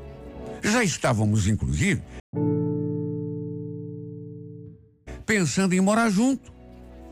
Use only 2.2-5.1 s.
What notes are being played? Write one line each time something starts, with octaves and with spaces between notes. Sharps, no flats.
A2 C3 E3 D4 A4